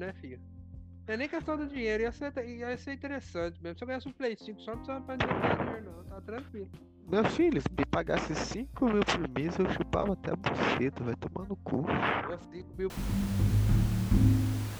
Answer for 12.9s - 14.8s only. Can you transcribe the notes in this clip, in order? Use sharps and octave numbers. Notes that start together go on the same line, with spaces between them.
G1
G2
G#1
A2 F#3
G#2 C4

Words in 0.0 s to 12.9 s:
né, filho? Não é nem questão do dinheiro, ia ser, ia ser interessante mesmo. Se eu ganhasse um Play 5, só não precisava pra dinheiro, não, tá tranquilo. Meu filho, se me pagasse 5 mil por mês, eu chupava até a buceta, vai tomar no cu. Pô, 5 mil